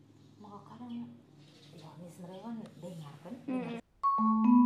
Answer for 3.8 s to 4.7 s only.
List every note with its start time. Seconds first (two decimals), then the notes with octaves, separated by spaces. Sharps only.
4.03 C#6
4.18 A3
4.44 B3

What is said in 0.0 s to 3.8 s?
maka kadang ya mis mereka kan dengar kan dengar Hmm.